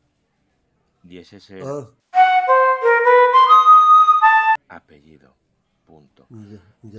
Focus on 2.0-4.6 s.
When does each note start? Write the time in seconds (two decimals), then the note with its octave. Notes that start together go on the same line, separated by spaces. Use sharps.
2.15 F#5
2.47 C5
2.83 A#4
3.05 B4
3.33 C6
3.48 D#6
4.22 A5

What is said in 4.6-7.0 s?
apellido. Punto. ya, ya.